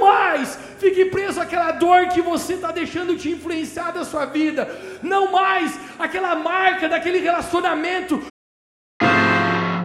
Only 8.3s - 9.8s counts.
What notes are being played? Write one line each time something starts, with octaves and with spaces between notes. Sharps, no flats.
G#2 C3 F3 A3 F4 F#4 G#4 C5